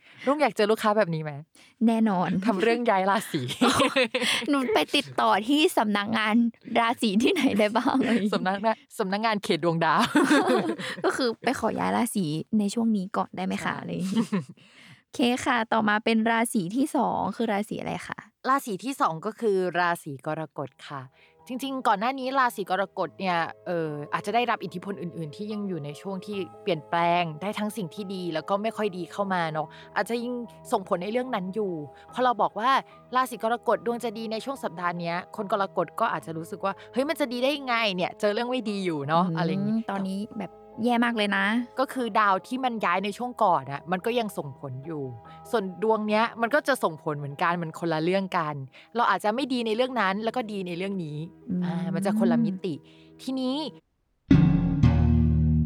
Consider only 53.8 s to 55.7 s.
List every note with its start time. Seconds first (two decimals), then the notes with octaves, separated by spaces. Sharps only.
54.31 E1 D3 F3 C#4
54.83 D#2 A#2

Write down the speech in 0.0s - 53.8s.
รุ่งอยากเจอลูกค้าแบบนี้ไหมแน่นอนทำเรื่องย้ายราศีหนูไปติดต่อที่สำนักงานราศีที่ไหนได้บ้างเลยสำนักงานสำนักงานเขตดวงดาวก็คือไปขอย้ายราศีในช่วงนี้ก่อนได้ไหมคะใช่อะไรอย่างงี้โอเคค่ะ ต่อมาเป็นราศีที่สองคือราศีอะไรคะราศีที่สองก็คือราศีกรกฎค่ะจริง ๆ ก่อนหน้านี้ราศีกรกฎเนี่ยเอออาจจะได้รับอิทธิพลอื่น ๆ ที่ยังอยู่ในช่วงที่เปลี่ยนแปลงได้ทั้งสิ่งที่ดีแล้วก็ไม่ค่อยดีเข้ามาเนาะอาจจะยิ่งส่งผลในเรื่องนั้นอยู่พอเราบอกว่าราศีกรกฎดวงจะดีในช่วงสัปดาห์เนี้ยคนกรกฎก็อาจจะรู้สึกว่าเฮ้ยมันจะดีได้ยังไงเนี่ยเจอเรื่องไม่ดีอยู่เนาะอะไรอย่างนี้งี้ตอนนี้แบบแย่มากเลยนะก็คือดาวที่มันย้ายในช่วงก่อนอะมันก็ยังส่งผลอยู่ส่วนดวงเนี้ยมันก็จะส่งผลเหมือนกันมันคนละเรื่องกันเราอาจจะไม่ดีในเรื่องนั้นแล้วก็ดีในเรื่องนี้อืมอ่ามันจะคนละมิติทีนี้